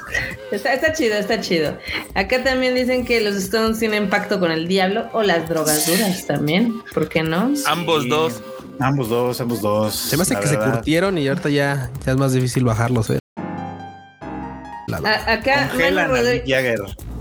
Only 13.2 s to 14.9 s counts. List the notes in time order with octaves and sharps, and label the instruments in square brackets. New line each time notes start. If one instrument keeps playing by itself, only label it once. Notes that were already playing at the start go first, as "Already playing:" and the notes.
[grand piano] G2 D3 F3 G#3 C4 [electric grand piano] G#5
[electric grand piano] G5
G5
[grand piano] C2 C3 D#3 G3 [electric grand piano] G#5
[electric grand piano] A#5
G#5
A#5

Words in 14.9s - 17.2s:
la A- acá Manu Rodríguez Jagger.